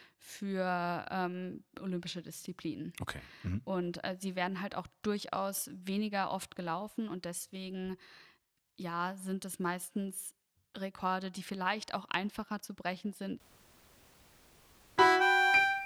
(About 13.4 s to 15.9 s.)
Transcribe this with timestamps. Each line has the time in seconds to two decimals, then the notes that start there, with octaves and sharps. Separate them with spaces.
14.99 E4 F#4 B5
15.21 G5
15.54 D7